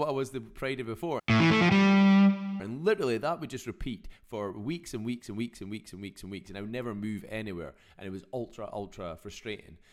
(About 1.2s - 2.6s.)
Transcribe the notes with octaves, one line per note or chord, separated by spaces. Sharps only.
A2
E3
A3
F3
G3